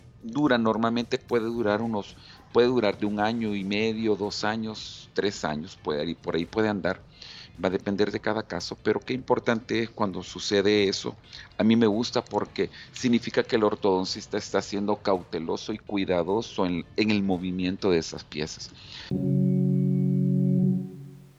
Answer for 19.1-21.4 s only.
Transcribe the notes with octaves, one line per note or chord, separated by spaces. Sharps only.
C#3 F#3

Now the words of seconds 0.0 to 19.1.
dura, normalmente puede durar unos, puede durar de un año y medio, dos años, tres años, puede, por ahí puede andar va a depender de cada caso, pero qué importante es cuando sucede eso. A mí me gusta porque significa que el ortodoncista está siendo cauteloso y cuidadoso en, el movimiento de esas piezas.